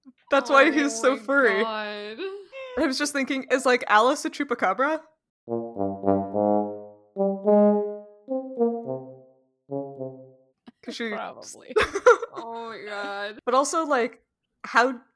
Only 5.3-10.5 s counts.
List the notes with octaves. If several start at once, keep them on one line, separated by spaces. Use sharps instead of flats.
A#2
G2
G2
G#2
G3
G#3
C4
A#3
C3
C#3
C3